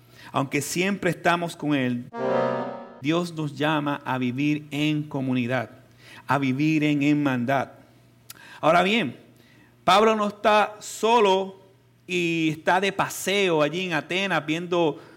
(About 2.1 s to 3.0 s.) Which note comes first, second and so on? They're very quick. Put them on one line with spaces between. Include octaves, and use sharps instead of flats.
A#3 C3 G3 F#3 B3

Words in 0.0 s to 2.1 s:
aunque siempre estamos con Él.